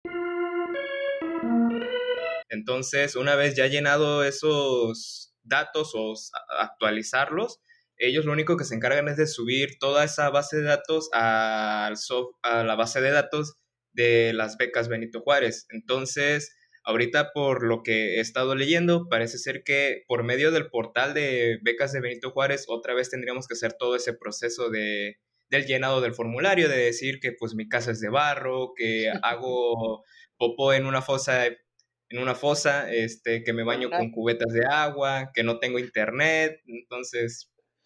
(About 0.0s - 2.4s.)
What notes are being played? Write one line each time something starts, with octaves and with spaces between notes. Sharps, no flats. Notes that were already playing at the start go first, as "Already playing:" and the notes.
F4
C#5
E4
A#3
A#4
B4
E5